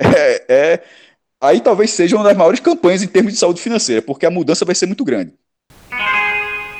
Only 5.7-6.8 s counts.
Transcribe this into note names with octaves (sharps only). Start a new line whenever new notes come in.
B3
G#3
C5
G#4